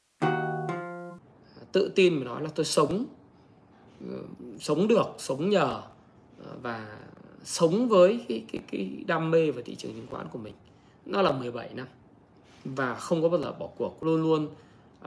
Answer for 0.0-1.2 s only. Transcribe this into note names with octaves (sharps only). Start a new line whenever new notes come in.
D#2 D#3 F#4
F3